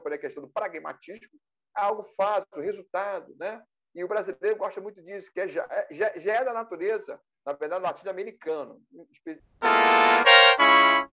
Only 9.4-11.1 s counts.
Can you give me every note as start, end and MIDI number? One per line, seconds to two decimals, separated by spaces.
9.63 10.20 56
9.63 10.20 58
9.63 10.20 59
9.63 10.20 64
9.63 10.20 65
9.63 10.20 69
10.25 10.51 70
10.25 10.51 72
10.25 10.51 73
10.25 10.51 77
10.25 10.51 79
10.25 10.51 82
10.59 10.99 56
10.59 10.99 61
10.59 10.99 64
10.59 10.99 65
10.59 10.99 83
10.59 10.99 85